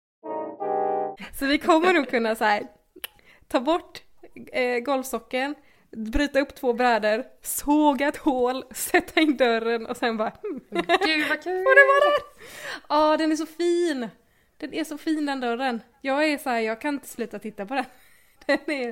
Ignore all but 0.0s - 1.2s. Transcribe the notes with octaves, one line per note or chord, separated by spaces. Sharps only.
A2 C#3 G3 A3 D#4
D3 G#3 B3 D#4 G4 G#4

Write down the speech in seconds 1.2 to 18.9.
Så vi kommer nog kunna så här, ta bort eh, golvsocken, bryta upp två brädor, såga ett hål, sätta in dörren och sen bara hmm, Gud vad kul! och det var där! Ja, den är så fin! Den är så fin den dörren. Jag är så här, jag kan inte sluta titta på den. Den är...